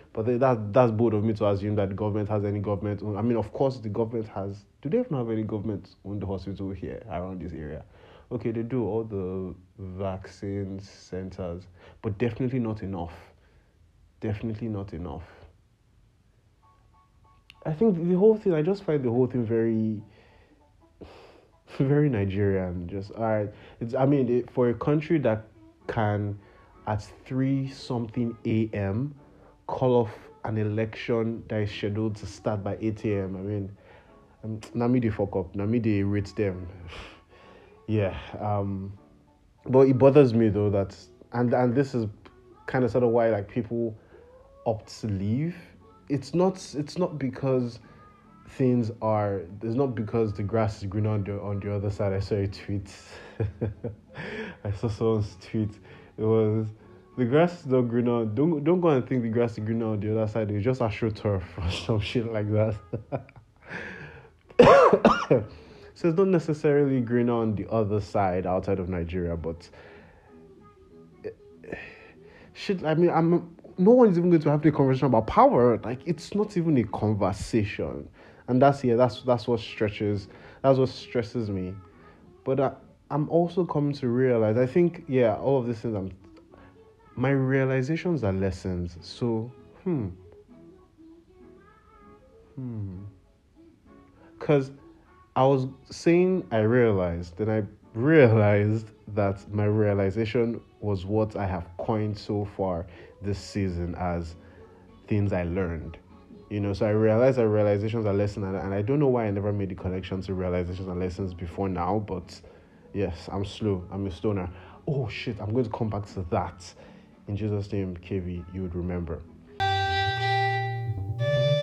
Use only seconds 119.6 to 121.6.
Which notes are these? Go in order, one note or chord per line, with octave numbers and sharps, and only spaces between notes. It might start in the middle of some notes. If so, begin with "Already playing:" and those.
Already playing: G2 G4
F2
G2
A#2
G4
G2
G2
A#2
C3 D5
D3
C3
D3